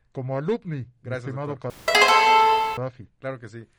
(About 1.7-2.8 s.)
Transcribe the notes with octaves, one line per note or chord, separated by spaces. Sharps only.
E5
G#4
C5
A4